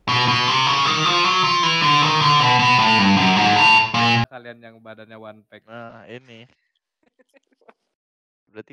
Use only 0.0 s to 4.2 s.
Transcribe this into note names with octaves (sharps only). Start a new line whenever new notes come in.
B2
B2
C3
C#3
D#3
F3
F#3
F3
E3
D3
D#3
D3
B2
B2
A2
G2
F#2
G#2
A2
A#2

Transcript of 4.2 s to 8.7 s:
kalian yang badannya one pack. Nah, ini. Berarti